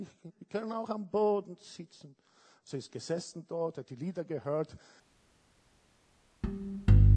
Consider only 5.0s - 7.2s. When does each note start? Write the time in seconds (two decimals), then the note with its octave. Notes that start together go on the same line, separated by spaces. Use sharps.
6.44 G3
6.88 G1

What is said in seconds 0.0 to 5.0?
Ich, ich kann auch am Boden sitzen. So ist gesessen dort, hat die Lieder gehört.